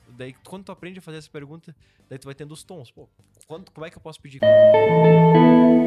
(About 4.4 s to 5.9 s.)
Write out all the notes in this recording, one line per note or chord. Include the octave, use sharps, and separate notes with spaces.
A2 D#5
A4
E3
A4
B3 E4